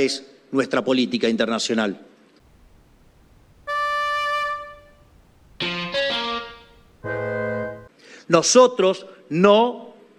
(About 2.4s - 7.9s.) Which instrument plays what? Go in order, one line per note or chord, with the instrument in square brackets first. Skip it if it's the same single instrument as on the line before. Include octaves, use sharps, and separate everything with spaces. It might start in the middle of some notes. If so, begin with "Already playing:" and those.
[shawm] D5
[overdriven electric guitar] F3
C#4
A#3
[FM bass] A2 [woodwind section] G#3 B4 C5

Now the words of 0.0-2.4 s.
es nuestra política internacional.